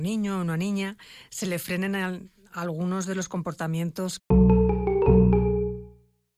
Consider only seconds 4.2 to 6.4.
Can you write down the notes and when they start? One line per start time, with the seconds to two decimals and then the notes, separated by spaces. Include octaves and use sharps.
4.30 C2 B2 F#3 A4
4.50 A4
4.69 G#4
4.87 G4
5.02 A#4
5.06 C2 B2 F#3 A4
5.33 G#4